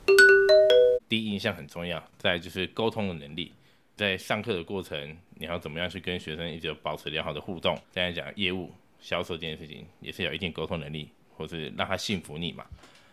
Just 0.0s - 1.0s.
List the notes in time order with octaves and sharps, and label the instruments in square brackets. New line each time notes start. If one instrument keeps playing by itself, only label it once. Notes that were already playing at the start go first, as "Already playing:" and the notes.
[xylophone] G4
F#6
G4
D#5
B4